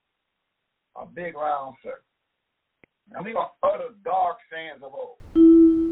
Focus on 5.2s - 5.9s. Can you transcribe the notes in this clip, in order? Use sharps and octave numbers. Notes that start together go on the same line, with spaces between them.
E4